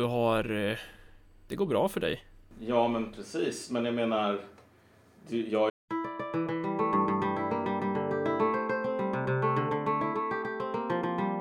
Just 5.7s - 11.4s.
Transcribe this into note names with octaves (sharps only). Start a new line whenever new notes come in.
E4
D5
D5
E3
E3
G3
A3
G2
G2
G3
E4
A#3
G3
G3
D3
G4
E4
A3
C5
C5
C4
G3
C3
C3
A3
D3
D3
A3
E4
A3
G4
G4
C4
A#3
F3
F3
G3